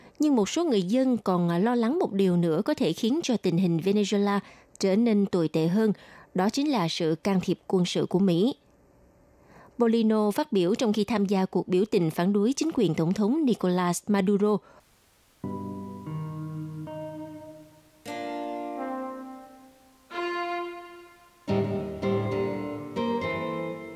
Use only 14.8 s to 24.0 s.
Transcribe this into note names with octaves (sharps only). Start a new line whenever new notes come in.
G2 B2 B5
D#3
D#4
A#3 D4 F4
C4
F4
D2 A2 D3 G3 G#3 D#4
D#2
D2 A2 G3 C5
A#2 D3
A#3 A#4 C5
E3 A4 C5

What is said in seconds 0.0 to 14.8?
nhưng một số người dân còn lo lắng một điều nữa có thể khiến cho tình hình Venezuela trở nên tồi tệ hơn, đó chính là sự can thiệp quân sự của Mỹ. Bolino phát biểu trong khi tham gia cuộc biểu tình phản đối chính quyền Tổng thống Nicolas Maduro